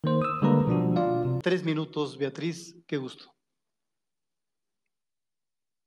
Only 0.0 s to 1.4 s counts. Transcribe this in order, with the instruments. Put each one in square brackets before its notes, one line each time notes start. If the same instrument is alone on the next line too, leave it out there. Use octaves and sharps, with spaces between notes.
[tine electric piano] D#3 A#3 C5
D#6 E6
D3 G3 G#3 A#3 B4 A#5
B2 F3 D4 F#4
F4 D5 F5
C3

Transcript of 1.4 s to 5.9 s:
tres minutos, Beatriz, qué gusto.